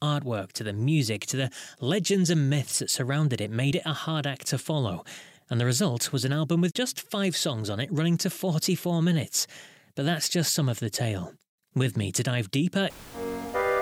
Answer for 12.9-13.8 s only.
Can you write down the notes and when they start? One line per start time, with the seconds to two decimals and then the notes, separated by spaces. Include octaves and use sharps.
13.13 F#2 A#3
13.54 G4 B4 D5 D#5 F5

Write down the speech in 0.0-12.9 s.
artwork to the music to the legends and myths that surrounded it made it a hard act to follow. And the result was an album with just five songs on it, running to 44 minutes. But that's just some of the tale. With me to dive deeper